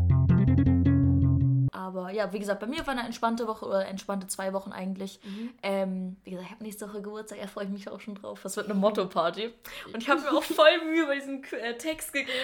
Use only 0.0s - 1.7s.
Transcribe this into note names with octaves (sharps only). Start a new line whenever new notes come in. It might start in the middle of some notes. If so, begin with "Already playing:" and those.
Already playing: F2
C3
C3 F3
G3
F2 C4
C#4
F2 C4
C3 C#4
F2
C3
C3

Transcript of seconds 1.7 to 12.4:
Aber ja, wie gesagt, bei mir war eine entspannte Woche oder entspannte zwei Wochen eigentlich. Ähm, wie gesagt, ich habe nächste Woche Geburtstag, da freue ich mich auch schon drauf. Das wird eine Motto-Party. Und ich habe mir auch voll Mühe bei diesem äh, Text gegeben.